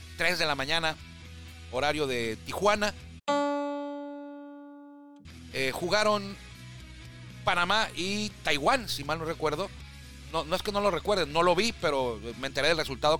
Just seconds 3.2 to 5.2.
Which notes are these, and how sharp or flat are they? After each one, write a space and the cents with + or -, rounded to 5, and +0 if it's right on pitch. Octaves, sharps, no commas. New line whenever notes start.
D4 -40